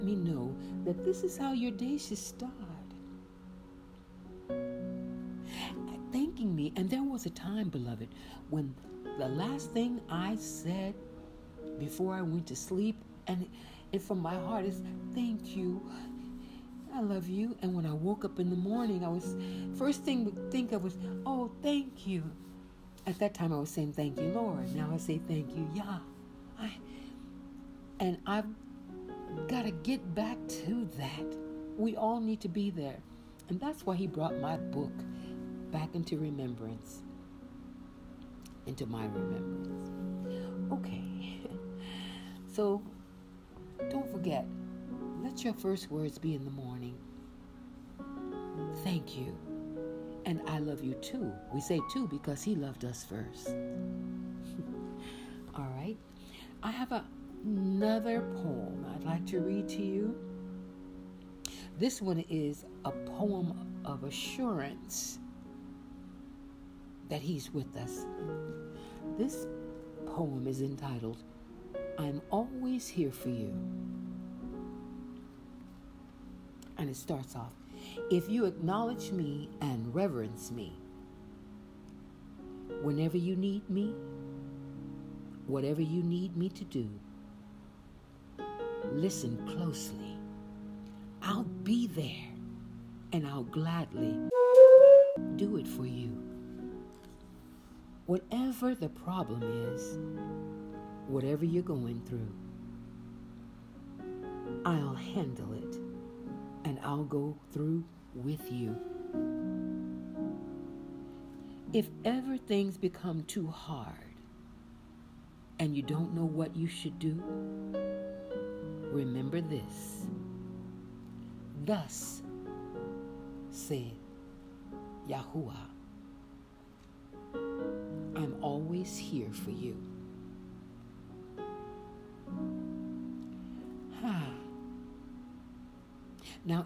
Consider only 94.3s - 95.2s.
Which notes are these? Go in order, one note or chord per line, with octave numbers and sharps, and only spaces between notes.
B4
C5
C5
C#5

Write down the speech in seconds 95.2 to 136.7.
do it for you. Whatever the problem is, whatever you're going through, I'll handle it and I'll go through with you. If ever things become too hard and you don't know what you should do, remember this. Thus said Yahuwah I'm always here for you. Ha. Now,